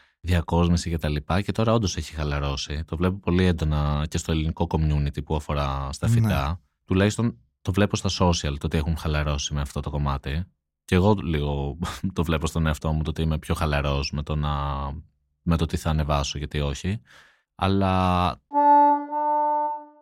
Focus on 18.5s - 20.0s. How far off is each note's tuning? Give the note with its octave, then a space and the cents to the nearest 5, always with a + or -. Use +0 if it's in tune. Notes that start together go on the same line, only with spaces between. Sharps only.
D4 -20
D4 +25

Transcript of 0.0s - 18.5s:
διακόσμηση και τα λοιπά και τώρα όντως έχει χαλαρώσει. Το βλέπω πολύ έντονα και στο ελληνικό community που αφορά στα φυτά. Ναι. Τουλάχιστον το βλέπω στα social το ότι έχουν χαλαρώσει με αυτό το κομμάτι. Και εγώ λίγο το βλέπω στον εαυτό μου το ότι είμαι πιο χαλαρός με το να με το τι θα ανεβάσω, γιατί όχι. Αλλά